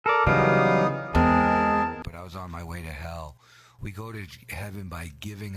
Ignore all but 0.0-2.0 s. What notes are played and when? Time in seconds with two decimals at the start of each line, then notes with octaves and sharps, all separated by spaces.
0.06 A4 A#4 D5
0.27 C#3 E3 F#3 G3 B3 D#4 F5 D#6
1.15 E2 G#3 C4 G#4 A#4 A5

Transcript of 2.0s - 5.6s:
but I was on my way to hell. We go to heaven by giving